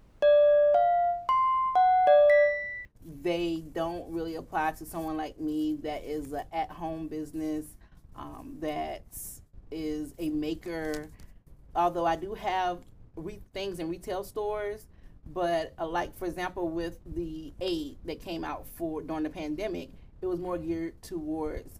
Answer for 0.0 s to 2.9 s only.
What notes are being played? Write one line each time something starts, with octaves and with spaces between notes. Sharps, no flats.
D5
F5
C6
F#5
D5
B6